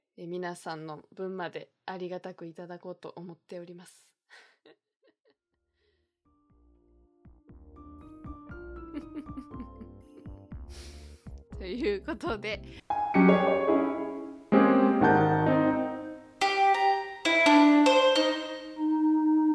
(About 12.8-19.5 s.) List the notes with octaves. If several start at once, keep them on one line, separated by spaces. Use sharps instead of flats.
G#5
F#3 C#4 G4 C#7
G#4 C#5
C#5
C#4 D#4 E4 G#4
G#3 A#3 C4 C#4 G4 G#4
G#1 D#3 F#5 A5 G6
C4 D#4
G4
A#5
E4
D4
C5
D#4
D#4